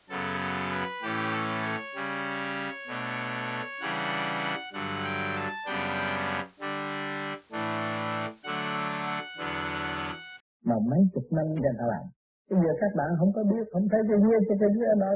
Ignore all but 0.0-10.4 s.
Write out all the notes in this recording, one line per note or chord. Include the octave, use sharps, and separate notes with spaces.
F#2 C#3 F#3 B3 A4
A4
B4
A2 E3 A3 C#4 G4
A4
C#5
C#3 G3 C#4
B2 A3 D4
C#3 E3 G3 D4 F#5
G2 D3 F#3 F#5
G5
A5
F#2 C#3 G3 B3 D4 G5
D3 G3 D4
A2 E3 A3 D4
D3 F#3 A3 D4 F#5
F#5
E2 D3 F#3 B3 D4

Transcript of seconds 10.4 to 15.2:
mà mấy chục năm người ta làm. Bây giờ các bạn không có biết không thấy cái kia cái kia ở đó